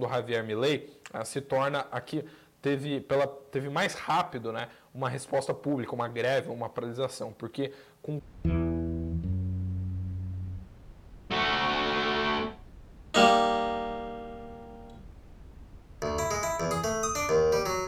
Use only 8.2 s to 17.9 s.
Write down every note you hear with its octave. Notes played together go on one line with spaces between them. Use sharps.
E2 E3
F#2
A3 F#4
G3 A#3 D#4
D2
E4
G#3
E4
E2
G#4
A3
D#6
D4
D#2
G3
F#3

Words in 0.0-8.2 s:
do Javier Milei se torna aqui teve, pela, teve mais rápido né, uma resposta pública, uma greve, uma paralisação, porque com